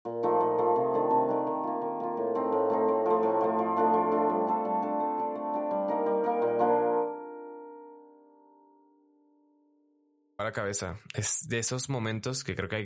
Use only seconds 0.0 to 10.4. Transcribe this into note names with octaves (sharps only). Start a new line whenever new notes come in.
A#2
F3 A3 D#4
A#2
F3 A3 D#4
C3
D#3 A3 D4
C3
D#3 A3 D4
D#3
A#3 F4
D#3
A#3 F4
A2
A3 C4 D#4
A2
A3 C4 D#4
A2
F3 A3
A2
F3 A3
F3
A3 D4 F4
F3
A3 D4 F4
G3
D4 A4 C5
G3
D4 A4 C5
A3
D4 G4
A3
D4 G4
G3
A#3 D#4 A#4
G3
A#3 D#4 A#4
A#2
F3 A#3 D4